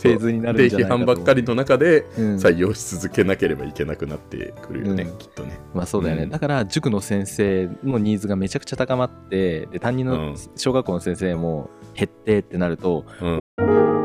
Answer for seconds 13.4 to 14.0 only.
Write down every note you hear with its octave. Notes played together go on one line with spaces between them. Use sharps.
G#1 G2 D#3 A#3 A#4
G#4
G4
G#4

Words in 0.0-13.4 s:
フェーズになるんじゃないかと。で批判ばっかりの中でうん。採用し続けなければいけなくなってくるよね、うん。きっとね。まあそうだよね、うん。だから塾の先生のニーズがめちゃくちゃ高まってで担任のうん。小学校の先生も減ってってなると、うん。